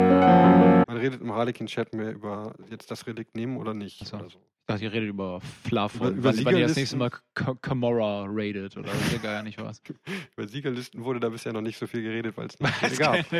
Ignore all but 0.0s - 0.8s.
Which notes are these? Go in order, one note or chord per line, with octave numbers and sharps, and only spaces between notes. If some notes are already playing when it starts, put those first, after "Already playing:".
Already playing: F#2 A#3 F#5
C#4
F#5
F3
F#2
A#3